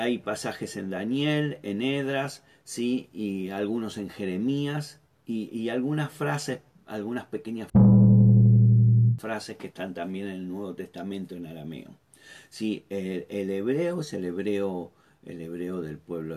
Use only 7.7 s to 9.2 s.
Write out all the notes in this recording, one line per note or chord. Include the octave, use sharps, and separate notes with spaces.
A#2 E3 G3 G#3